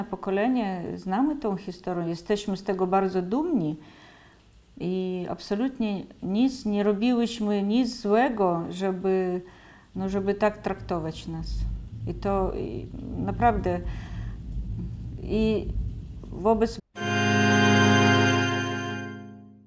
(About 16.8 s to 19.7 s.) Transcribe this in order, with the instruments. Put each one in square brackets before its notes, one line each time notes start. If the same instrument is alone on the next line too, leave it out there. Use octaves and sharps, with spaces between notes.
[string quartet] G#2 C3 G#3 F4 G6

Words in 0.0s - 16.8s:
pokolenie znamy tą historię, jesteśmy z tego bardzo dumni. I absolutnie nic nie robiłyśmy, nic złego, żeby, no, żeby tak traktować nas. I to i naprawdę. I wobec